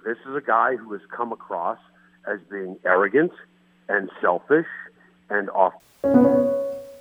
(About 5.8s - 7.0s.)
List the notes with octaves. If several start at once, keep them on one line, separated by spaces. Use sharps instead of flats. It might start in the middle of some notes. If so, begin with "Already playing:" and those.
C#4
B3
C#5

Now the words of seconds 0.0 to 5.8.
this is a guy who has come across as being arrogant and selfish and off